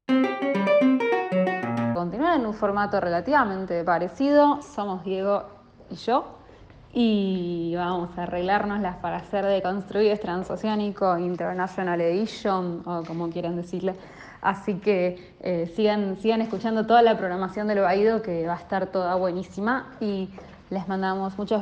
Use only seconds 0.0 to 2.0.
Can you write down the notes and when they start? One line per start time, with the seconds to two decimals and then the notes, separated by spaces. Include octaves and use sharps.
0.09 C4
0.24 G4
0.42 C#4
0.55 G3
0.67 D5
0.81 C4
1.00 A#4
1.12 F#4
1.32 F#3
1.47 F#4
1.63 A#2
1.77 A#2